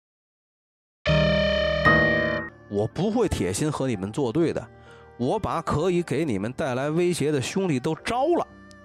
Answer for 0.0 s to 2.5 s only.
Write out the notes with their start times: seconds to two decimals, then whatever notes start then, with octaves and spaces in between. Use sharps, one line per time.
1.07 C#2 D#3 G3 D5 D#5
1.85 A1 D#2 D#6 A#6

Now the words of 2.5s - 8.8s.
我不会铁心和你们作对的。我把可以给你们带来威胁的兄弟都招了，